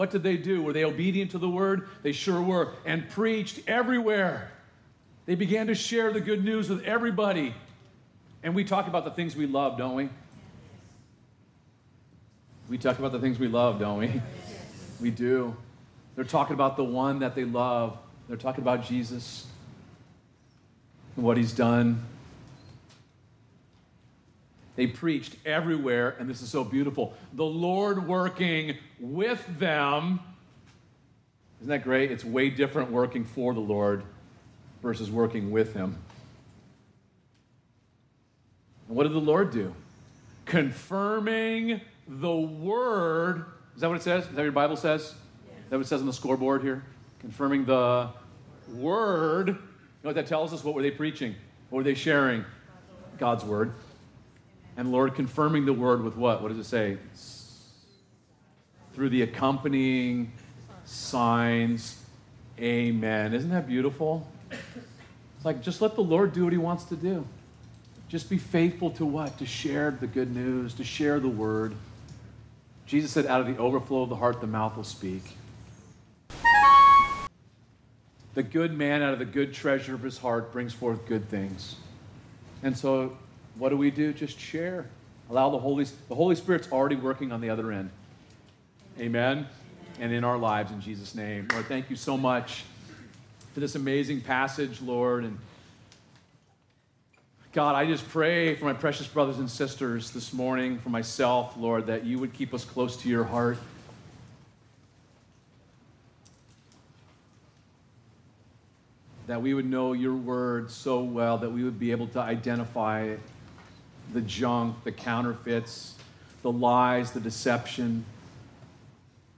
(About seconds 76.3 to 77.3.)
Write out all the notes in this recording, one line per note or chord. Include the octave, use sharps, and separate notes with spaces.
A#5
G#5
C#6